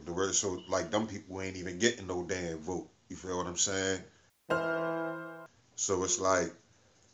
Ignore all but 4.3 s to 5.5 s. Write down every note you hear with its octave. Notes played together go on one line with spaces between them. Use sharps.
E3 C5 F6